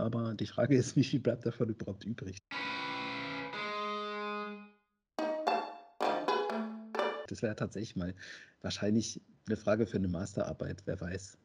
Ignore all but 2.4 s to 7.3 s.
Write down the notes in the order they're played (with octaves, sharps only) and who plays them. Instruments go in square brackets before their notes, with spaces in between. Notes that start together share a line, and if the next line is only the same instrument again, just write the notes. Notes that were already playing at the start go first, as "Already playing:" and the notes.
[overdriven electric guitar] C#4 B4
G#3
[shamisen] D#4
F5 A5
D3 D#3 F3
G#4 B4
A3
A4 D5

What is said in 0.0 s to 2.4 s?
aber die Frage ist, wie viel bleibt davon überhaupt übrig?